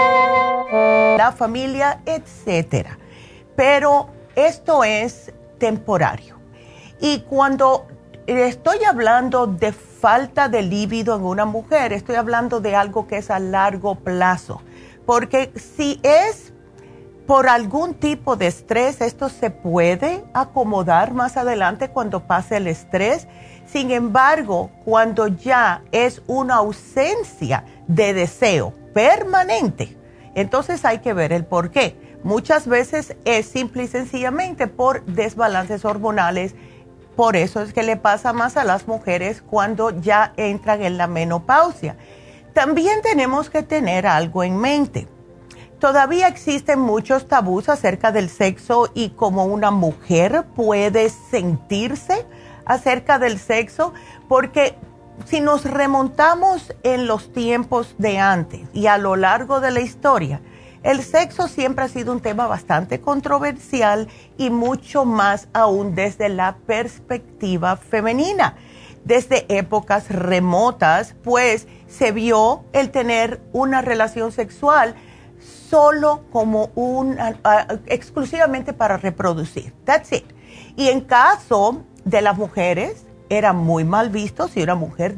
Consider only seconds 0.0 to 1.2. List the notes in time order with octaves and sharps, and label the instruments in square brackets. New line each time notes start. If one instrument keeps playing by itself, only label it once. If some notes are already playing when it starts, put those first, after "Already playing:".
Already playing: [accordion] B3 [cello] C5
[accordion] A3 [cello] D5